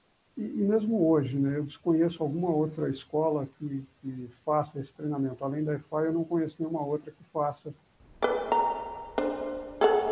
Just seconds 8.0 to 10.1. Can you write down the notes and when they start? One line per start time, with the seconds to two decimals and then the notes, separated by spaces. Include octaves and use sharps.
8.22 B4 D5
8.52 A#5
9.18 D4 C5
9.81 G#4 A4 F#5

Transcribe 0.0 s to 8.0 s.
E, e, mesmo hoje, né, eu desconheço alguma outra escola que, que faça esse treinamento. Além da EFI, eu não conheço nenhuma outra que faça